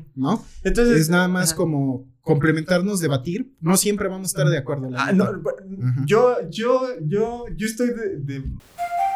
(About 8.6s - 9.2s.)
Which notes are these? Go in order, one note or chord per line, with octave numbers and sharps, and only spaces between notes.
F5
G5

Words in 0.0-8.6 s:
¿no? Entonces. Es nada más ajá. como complementarnos, debatir. No siempre vamos a estar de acuerdo. la Ah, no, yo, yo, yo, yo estoy de, de